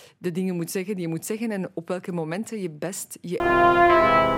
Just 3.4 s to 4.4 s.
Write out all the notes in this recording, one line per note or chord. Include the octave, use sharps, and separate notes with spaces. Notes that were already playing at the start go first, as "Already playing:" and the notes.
Already playing: C3 D#3 G3 F4
C3 E3 G#3 E4